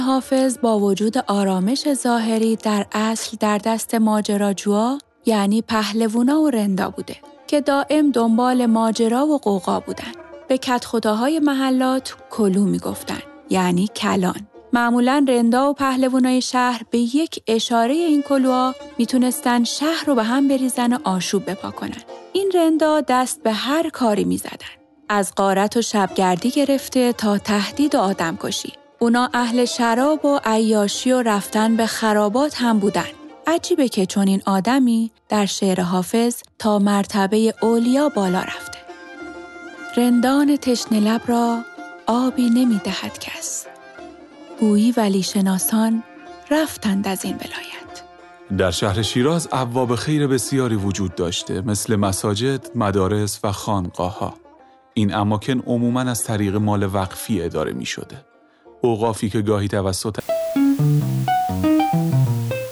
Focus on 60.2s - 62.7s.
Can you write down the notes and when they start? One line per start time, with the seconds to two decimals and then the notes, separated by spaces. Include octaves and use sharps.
60.29 E5
60.56 C#4
60.79 D3
61.01 C2
61.28 F#5
61.49 F#2
61.64 D#4
61.80 G5
61.93 E3
62.12 C3
62.26 A#2
62.51 C5